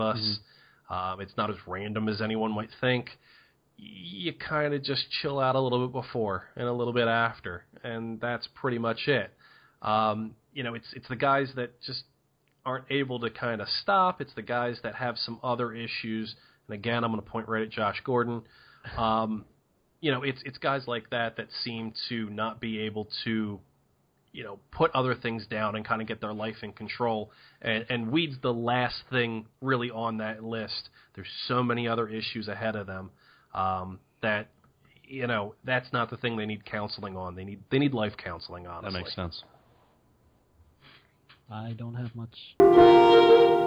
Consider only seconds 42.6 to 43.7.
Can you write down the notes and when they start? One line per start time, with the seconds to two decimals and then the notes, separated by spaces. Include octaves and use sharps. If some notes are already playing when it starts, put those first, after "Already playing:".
Already playing: F4 G4
42.76 F4 A#4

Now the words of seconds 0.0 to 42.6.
us. Mm-hmm. Um, it's not as random as anyone might think. You kind of just chill out a little bit before and a little bit after, and that's pretty much it. Um, you know, it's it's the guys that just aren't able to kind of stop. It's the guys that have some other issues and again, I'm going to point right at Josh Gordon. Um, you know, it's it's guys like that that seem to not be able to, you know, put other things down and kind of get their life in control. And, and weed's the last thing really on that list. There's so many other issues ahead of them um, that you know that's not the thing they need counseling on. They need they need life counseling. Honestly, That makes sense. I don't have much.